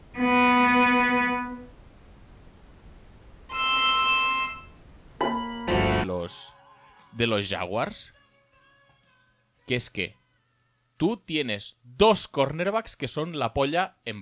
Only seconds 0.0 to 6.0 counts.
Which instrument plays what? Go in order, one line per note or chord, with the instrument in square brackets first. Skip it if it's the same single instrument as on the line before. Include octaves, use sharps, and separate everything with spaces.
[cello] B3
[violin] C6 E6
[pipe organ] A#3 [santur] B5
[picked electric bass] G1 D2 F3 [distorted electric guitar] A3 F#4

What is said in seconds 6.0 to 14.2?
los de los Jaguars. Que es que tú tienes dos cornerbacks que son la polla en